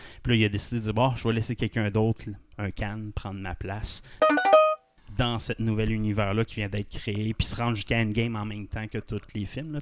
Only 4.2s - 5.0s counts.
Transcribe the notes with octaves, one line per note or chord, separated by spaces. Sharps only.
D#5
D4
F#5
G4
D#5